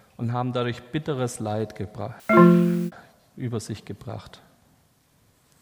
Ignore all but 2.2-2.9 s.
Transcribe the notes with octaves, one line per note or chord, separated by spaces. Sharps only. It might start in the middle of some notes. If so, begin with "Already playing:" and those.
F3 A3 F4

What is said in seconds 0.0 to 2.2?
und haben dadurch bitteres Leid